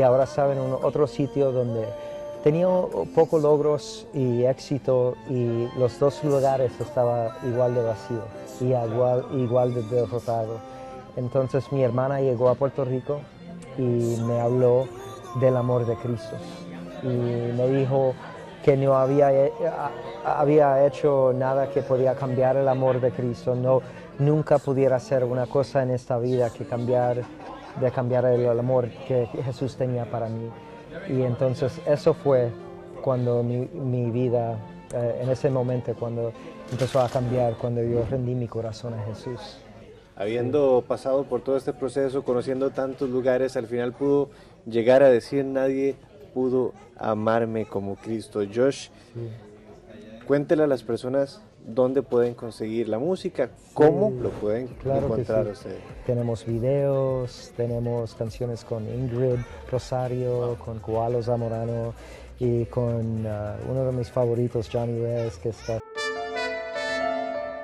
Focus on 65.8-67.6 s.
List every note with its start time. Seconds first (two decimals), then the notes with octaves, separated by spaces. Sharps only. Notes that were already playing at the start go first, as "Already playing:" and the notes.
Already playing: A4
65.96 A4 D5
66.16 F5
66.36 B4 E5
66.75 A4 D5
66.89 E5
67.01 F5
67.35 D5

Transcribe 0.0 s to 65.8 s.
ahora estaba en otro sitio donde tenía pocos logros y éxito, y los dos lugares estaba igual de vacío y igual, igual de derrotado. Entonces mi hermana llegó a Puerto Rico y me habló del amor de Cristo y me dijo que no había, a- había hecho nada que podía cambiar el amor de Cristo, no, nunca pudiera hacer una cosa en esta vida que cambiar, de cambiar el amor que Jesús tenía para mí. Y entonces eso fue cuando mi, mi vida, eh, en ese momento, cuando empezó a cambiar, cuando yo rendí mi corazón a Jesús. Habiendo pasado por todo este proceso, conociendo tantos lugares, al final pudo llegar a decir nadie pudo amarme como Cristo. Josh, cuéntele a las personas dónde pueden conseguir la música, cómo lo pueden Claro encontrar sí. ustedes. Tenemos videos, tenemos canciones con Ingrid Rosario, con Koalo Zamorano y con ah, uno de mis favoritos, Johnny Reyes, que está